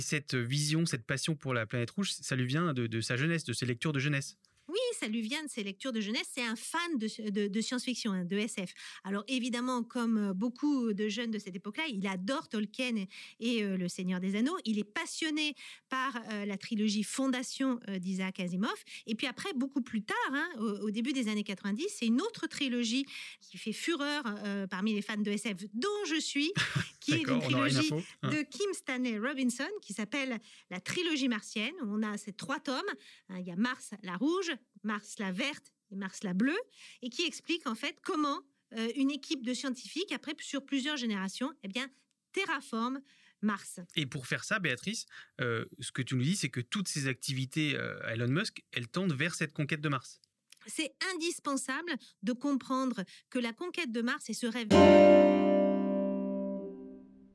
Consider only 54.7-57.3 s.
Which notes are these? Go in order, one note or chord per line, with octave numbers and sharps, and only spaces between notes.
G3 C4 D4 D#4 F4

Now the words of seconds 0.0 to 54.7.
et cette vision, cette passion pour la planète rouge, ça lui vient de, de sa jeunesse, de ses lectures de jeunesse? Oui, ça lui vient de ses lectures de jeunesse. C'est un fan de, de- de science-fiction, hein, de SF. Alors évidemment, comme euh, beaucoup de jeunes de cette époque-là, il adore Tolkien et, et, euh, Le Seigneur des Anneaux. Il est passionné par euh, la trilogie Fondation euh, d'Isaac Asimov. Et puis après, beaucoup plus tard, hein, au, au début des années 90, c'est une autre trilogie qui fait fureur parmi les fans de SF, dont je suis, qui est une trilogie info. hein. de Kim Stanley Robinson qui s'appelle la trilogie martienne. On a ces trois tomes. Il y a Mars la rouge, Mars la verte et Mars la bleue, et qui explique en fait comment euh, une équipe de scientifiques, après sur plusieurs générations, eh bien terraforme Mars. Et pour faire ça, Béatrice, euh, ce que tu nous dis, c'est que toutes ces activités euh, à Elon Musk, elles tendent vers cette conquête de Mars. C'est indispensable de comprendre que la conquête de Mars et ce rêve